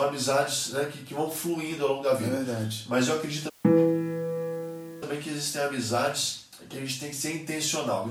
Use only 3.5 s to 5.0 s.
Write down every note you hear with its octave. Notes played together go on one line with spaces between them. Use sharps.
E3